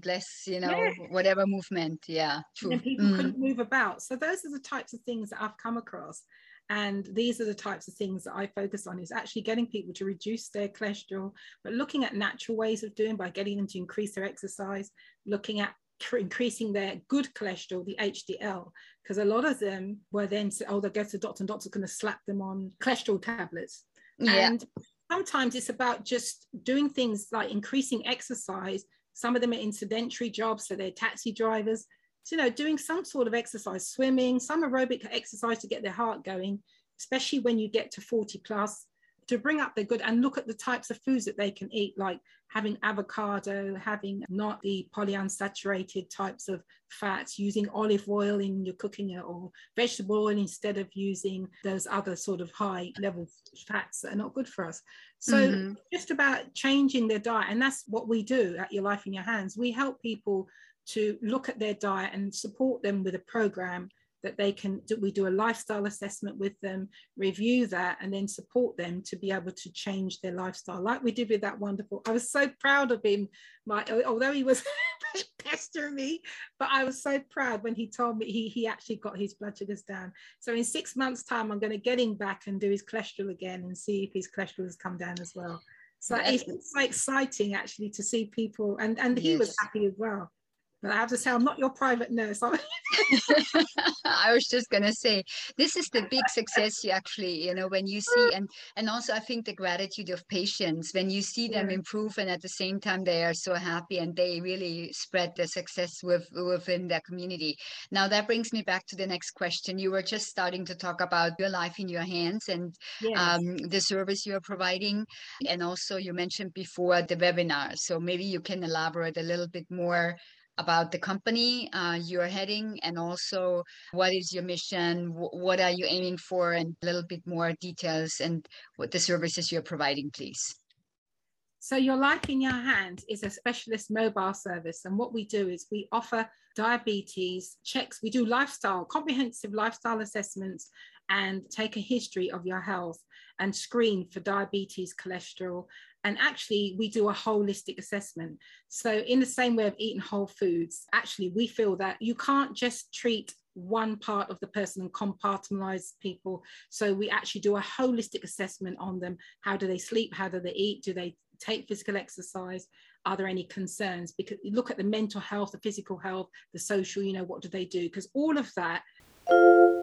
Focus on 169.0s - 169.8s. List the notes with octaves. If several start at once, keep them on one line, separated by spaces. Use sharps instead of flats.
F4 A4 C5 F5